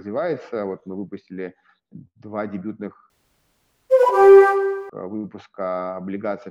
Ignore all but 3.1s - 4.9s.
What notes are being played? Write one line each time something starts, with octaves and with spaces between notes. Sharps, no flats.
C5
B4
B5
G4